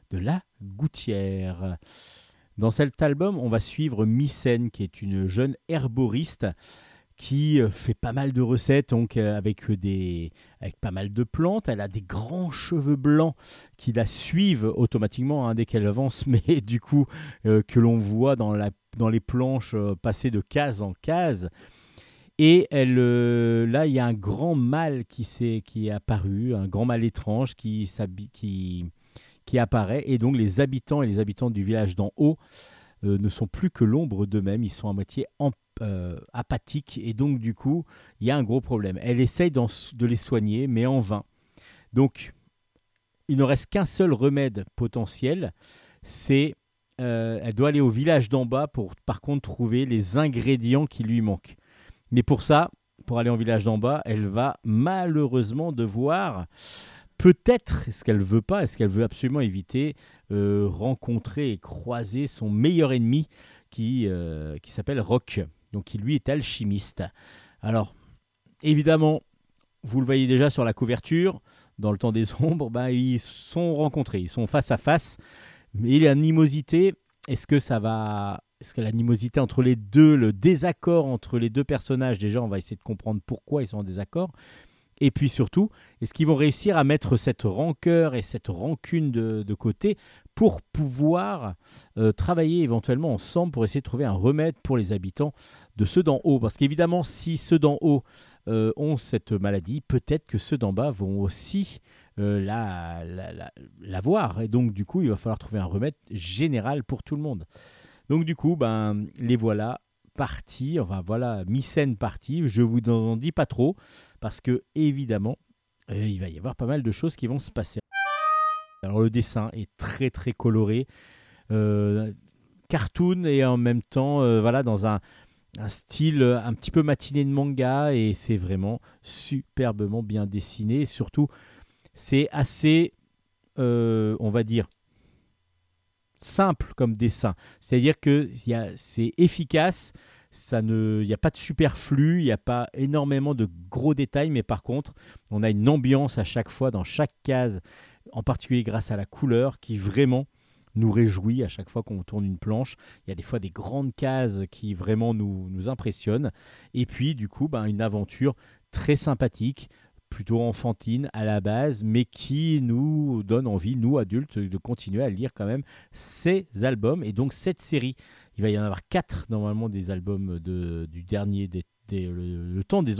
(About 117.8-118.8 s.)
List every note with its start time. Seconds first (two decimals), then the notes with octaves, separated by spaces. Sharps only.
117.94 G5
118.06 D5
118.17 D#5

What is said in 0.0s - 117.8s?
de La Gouttière. Dans cet album, on va suivre Mycène, qui est une jeune herboriste qui euh, fait pas mal de recettes, donc euh, avec des, avec pas mal de plantes. Elle a des grands cheveux blancs qui la suivent automatiquement hein, dès qu'elle avance, mais du coup euh, que l'on voit dans, la, dans les planches euh, passer de case en case. Et elle, euh, là, il y a un grand mâle qui, s'est- qui est apparu, un grand mâle étrange qui, qui, qui apparaît et donc les habitants et les habitants du village d'en haut euh, ne sont plus que l'ombre d'eux-mêmes, ils sont à moitié en- euh, apathiques et donc du coup il y a un gros problème. Elle essaye de les soigner mais en vain. Donc il ne reste qu'un seul remède potentiel, c'est euh, elle doit aller au village d'en bas pour par contre trouver les ingrédients qui lui manquent. Mais pour ça, pour aller au village d'en bas, elle va malheureusement devoir peut-être, est-ce qu'elle veut pas, est-ce qu'elle veut absolument éviter, euh, rencontrer et croiser son meilleur ennemi qui, euh, qui s'appelle Rock, donc qui lui est alchimiste. Alors, évidemment, vous le voyez déjà sur la couverture, dans le temps des ombres, ben, ils sont rencontrés, ils sont face à face, mais l'animosité, est-ce que ça va... Est-ce que l'animosité entre les deux, le désaccord entre les deux personnages, déjà on va essayer de comprendre pourquoi ils sont en désaccord, et puis surtout, est-ce qu'ils vont réussir à mettre cette rancœur et cette rancune de, côté pour pouvoir euh, travailler éventuellement ensemble pour essayer de trouver un remède pour les habitants de ceux d'en haut? Parce qu'évidemment, si ceux d'en haut euh, ont cette maladie, peut-être que ceux d'en bas vont aussi euh, la, l'avoir. Et donc, du coup, il va falloir trouver un remède général pour tout le monde. Donc, du coup, ben, les voilà partis. Enfin, voilà, mi-scène partie. Je vous en dis pas trop parce que, évidemment, euh, il va y avoir pas mal de choses qui vont se passer.